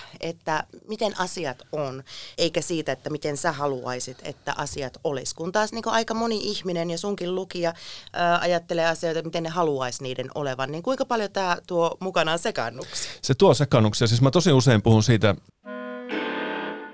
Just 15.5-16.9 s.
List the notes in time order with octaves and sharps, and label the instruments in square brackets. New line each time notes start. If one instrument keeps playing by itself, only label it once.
[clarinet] G#3 [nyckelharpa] B3
[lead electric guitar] G#2 F3 [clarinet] D4 [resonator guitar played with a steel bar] D#4 F#4 A4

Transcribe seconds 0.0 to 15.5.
että miten asiat on, eikä siitä, että miten sä haluaisit, että asiat olisi. Kun taas niin aika moni ihminen ja sunkin lukija ää, ajattelee asioita, miten ne haluaisi niiden olevan, niin kuinka paljon tämä tuo mukanaan sekannuksia? Se tuo sekannuksia. Siis mä tosi usein puhun siitä,